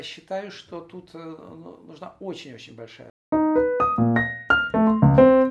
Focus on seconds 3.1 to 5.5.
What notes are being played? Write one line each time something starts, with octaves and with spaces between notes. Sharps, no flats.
D#4
B4
D#6
A#2
A#6
F6
A3
C6
C#2
C4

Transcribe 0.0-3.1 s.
считаю, что тут э, ну, нужна очень-очень большая